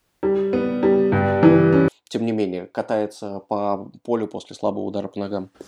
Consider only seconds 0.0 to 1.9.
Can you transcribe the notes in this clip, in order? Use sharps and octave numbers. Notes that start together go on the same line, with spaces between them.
G3
B3
G3
G2
E3
C#4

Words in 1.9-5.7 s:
тем не менее, катается по полю после слабого удара по ногам.